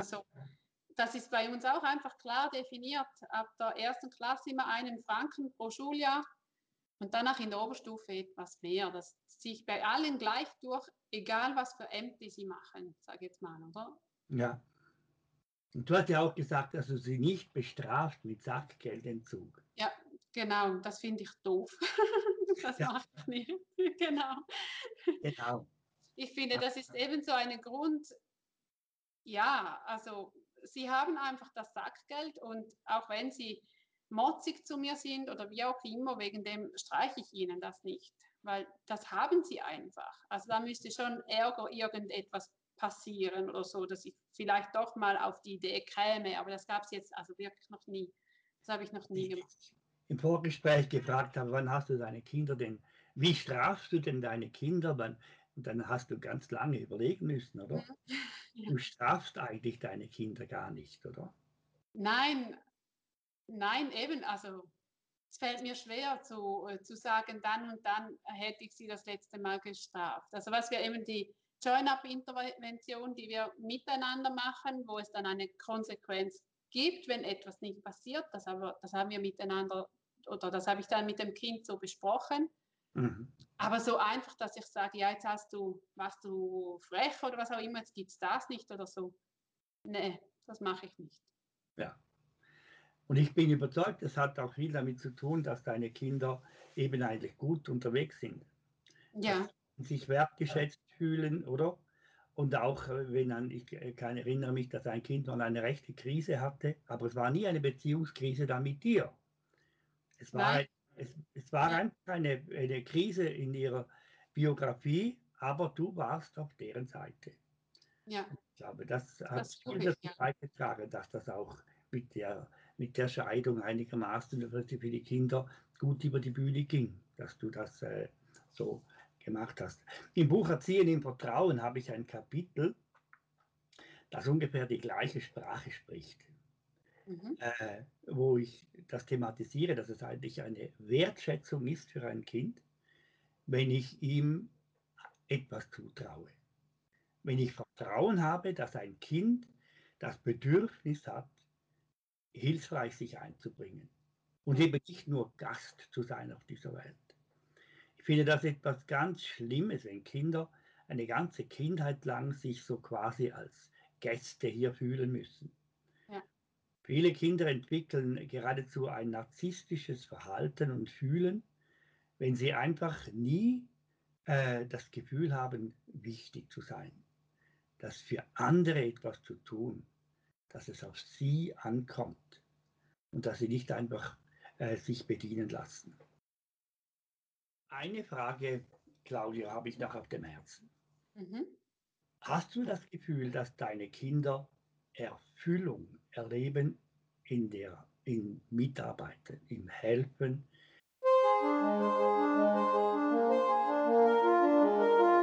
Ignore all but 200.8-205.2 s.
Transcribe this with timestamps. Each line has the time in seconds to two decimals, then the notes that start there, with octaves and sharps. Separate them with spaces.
201.05 C5
201.24 G#4
201.42 D4
201.61 G#3
201.80 C5
201.99 G#4
202.17 D4
202.35 G#3
202.55 C5
202.73 G#4
202.92 D4
203.11 A#3
203.30 C5
203.48 G#4
203.67 D4
203.85 A#3
204.05 A#4
204.23 F4
204.41 D4
204.61 G#3
204.79 A#4
204.98 F4